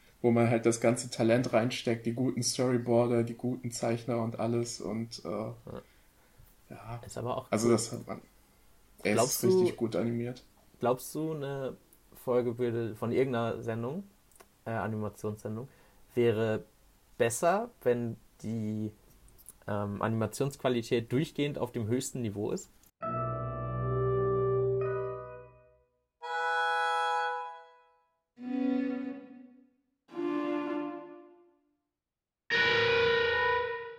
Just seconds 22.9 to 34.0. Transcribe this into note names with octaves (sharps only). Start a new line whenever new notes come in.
B1 A#2 D5 E5
G4
B4 D#5
B4 E5 G#5
B3 C#4
D4 F4
A#4 B4